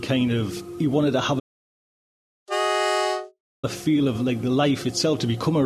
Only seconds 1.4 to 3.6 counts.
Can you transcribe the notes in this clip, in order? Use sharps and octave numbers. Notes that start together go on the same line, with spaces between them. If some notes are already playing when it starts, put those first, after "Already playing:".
F#4 G#4 D#5